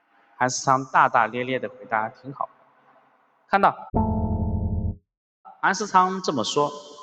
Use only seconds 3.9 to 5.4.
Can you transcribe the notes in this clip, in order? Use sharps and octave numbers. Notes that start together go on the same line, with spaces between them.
D#1 F2 G#2 A3